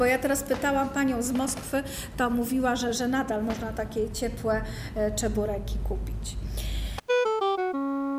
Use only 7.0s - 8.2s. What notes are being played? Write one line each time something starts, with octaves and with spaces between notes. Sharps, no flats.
B4
A4
G4
F#4
C#4